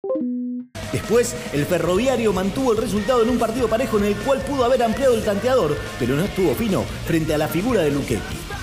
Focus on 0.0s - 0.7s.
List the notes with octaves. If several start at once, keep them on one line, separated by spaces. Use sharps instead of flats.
G4
C5
D#4
B3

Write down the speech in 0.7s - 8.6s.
Después, el ferroviario mantuvo el resultado en un partido parejo en el cual pudo haber ampliado el tanteador, pero no estuvo fino frente a la figura de Luchetti.